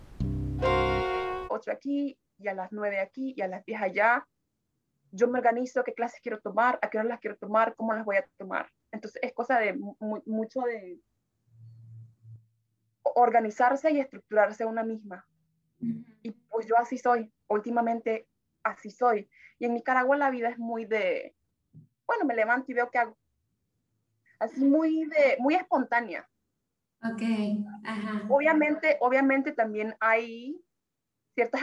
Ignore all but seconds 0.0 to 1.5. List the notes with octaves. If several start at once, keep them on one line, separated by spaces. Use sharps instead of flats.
C2 G2
F#4 A#4 C5 F5 C6